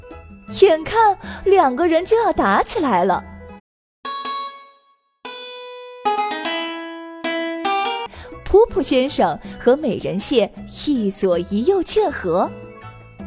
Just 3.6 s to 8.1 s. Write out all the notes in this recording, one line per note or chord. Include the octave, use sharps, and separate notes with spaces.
C#5
C#5
B4
G#4
G#4
D#4
E4
E4
G4
A#4